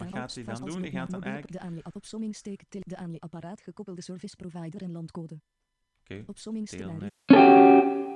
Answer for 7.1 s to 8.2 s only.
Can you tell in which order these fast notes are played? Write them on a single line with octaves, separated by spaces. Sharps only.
C#4 A4 G4 F#4